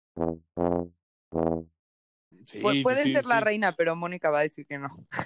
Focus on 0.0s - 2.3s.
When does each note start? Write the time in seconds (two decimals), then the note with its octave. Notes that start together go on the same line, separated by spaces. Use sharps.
0.18 E2
0.57 F2
1.34 E2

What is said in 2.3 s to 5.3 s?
Sí, Pu- sí, Puede sí, ser la reina, pero Mónica va a decir que no.